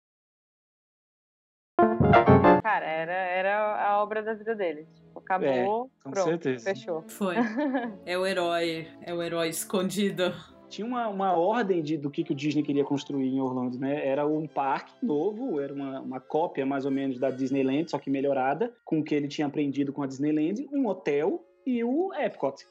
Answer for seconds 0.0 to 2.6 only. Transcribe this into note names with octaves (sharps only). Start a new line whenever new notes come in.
A3 F4
D#2 G#2 C#3 F#3 G#3 F5
F4 A#4 D5 E5 F5 G5
F#2 C3 G#3 A4 G5 C#6
F#3 D4 F4 G#4 C5 A5